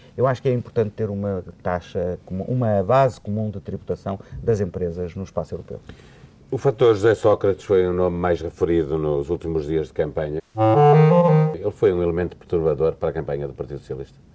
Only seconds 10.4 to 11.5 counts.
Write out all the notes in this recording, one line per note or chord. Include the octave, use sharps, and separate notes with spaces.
A2
D3
D#3
F3
F3
D#3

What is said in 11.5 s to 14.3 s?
Ele foi um elemento perturbador para a campanha do Partido Socialista,